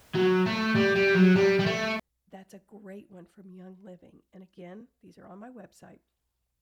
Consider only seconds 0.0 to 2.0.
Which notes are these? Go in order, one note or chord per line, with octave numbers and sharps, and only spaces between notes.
F#3
A3
G3
G3
F#3
G3
G3
A3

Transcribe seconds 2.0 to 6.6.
that's a great one from Young Living. And again, these are on my website.